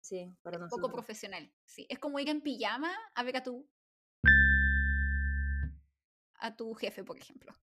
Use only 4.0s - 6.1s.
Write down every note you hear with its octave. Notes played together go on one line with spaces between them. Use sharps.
C#2 G6 A6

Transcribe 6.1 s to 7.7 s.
a tu jefe, por ejemplo.